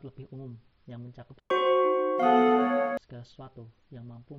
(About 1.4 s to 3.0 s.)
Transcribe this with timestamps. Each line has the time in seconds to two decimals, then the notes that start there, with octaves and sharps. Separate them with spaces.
1.50 F#4 C5 C#6
1.83 D#4
2.19 B3 A4 F5 F#5 D#6
2.59 C#5